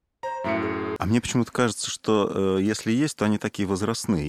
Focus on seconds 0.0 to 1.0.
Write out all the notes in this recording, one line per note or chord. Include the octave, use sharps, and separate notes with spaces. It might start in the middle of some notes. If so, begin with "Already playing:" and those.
C5 A#5
F#2 A2 E5 C#7
G#4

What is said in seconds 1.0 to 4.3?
А мне почему-то кажется, что э, если есть, то они такие возрастные.